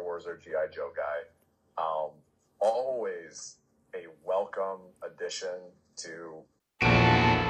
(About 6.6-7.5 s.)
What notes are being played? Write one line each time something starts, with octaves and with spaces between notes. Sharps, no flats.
A#1 E2 A#2 E4 F#4 A4 D7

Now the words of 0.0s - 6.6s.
Wars or G.I. Joe guy. Um, always a welcome addition to